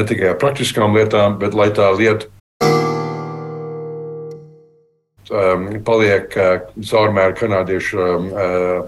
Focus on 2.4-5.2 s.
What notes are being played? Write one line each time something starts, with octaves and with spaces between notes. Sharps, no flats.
D#2 A#2 B3 D4